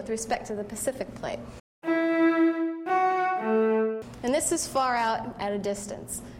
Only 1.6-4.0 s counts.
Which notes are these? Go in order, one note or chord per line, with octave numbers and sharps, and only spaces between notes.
E4
F#4
A3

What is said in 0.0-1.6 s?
with respect to the Pacific plate.